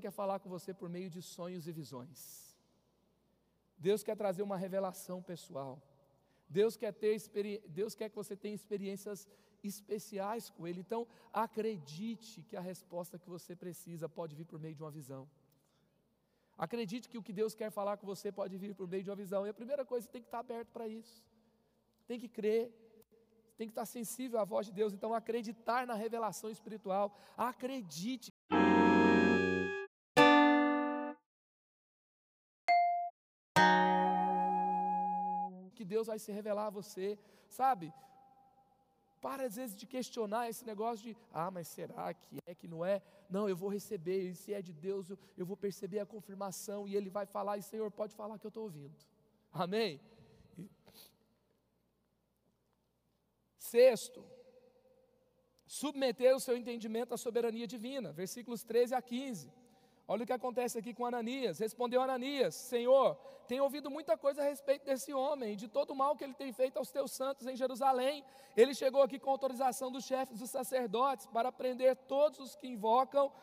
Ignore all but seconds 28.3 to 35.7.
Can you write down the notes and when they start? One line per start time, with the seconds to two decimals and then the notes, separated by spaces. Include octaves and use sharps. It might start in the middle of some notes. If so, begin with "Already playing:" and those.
28.52 F#2 G3 A#3 C4 D#4 G4 A4 G#5
30.17 B3 D4
32.68 F5
33.56 F#3 D#4 G#5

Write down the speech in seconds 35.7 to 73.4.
que Deus vai se revelar a você. Sabe? Para às vezes de questionar esse negócio de, ah, mas será que é que não é? Não, eu vou receber, e se é de Deus, eu, eu vou perceber a confirmação, e Ele vai falar, e Senhor, pode falar que eu estou ouvindo. Amém? E... Sexto, submeter o seu entendimento à soberania divina, versículos 13 a 15. Olha o que acontece aqui com Ananias. Respondeu Ananias: Senhor, tenho ouvido muita coisa a respeito desse homem, de todo o mal que ele tem feito aos teus santos em Jerusalém. Ele chegou aqui com autorização dos chefes dos sacerdotes para prender todos os que invocam